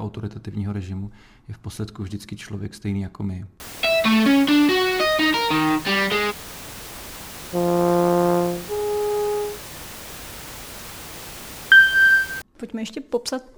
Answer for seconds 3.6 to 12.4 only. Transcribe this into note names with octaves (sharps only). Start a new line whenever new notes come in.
E5
A3
C#4
D4
F#4
D#5
D#4
A#4
D#3
G3
G#3
F3
G#4
G6